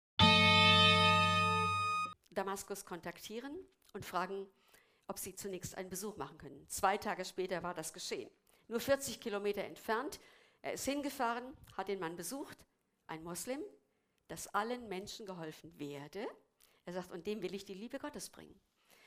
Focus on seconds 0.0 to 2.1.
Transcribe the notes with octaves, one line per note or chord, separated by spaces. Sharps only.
G2 F3 A3 A4 D#5 D#6